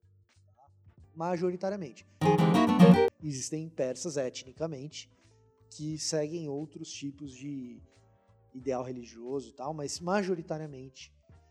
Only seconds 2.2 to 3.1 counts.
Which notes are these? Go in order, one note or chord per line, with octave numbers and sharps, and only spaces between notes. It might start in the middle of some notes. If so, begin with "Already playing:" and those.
D#3 F3 G#4
D3 E3 G#3 C4 D#4 G4
A#3 D#4 E4 F#4 E5
A3 B3 D4
D#3 F3 F#3 A#3 A#4 C#5
D4 G4 A#4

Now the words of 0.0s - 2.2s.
tá? majoritariamente.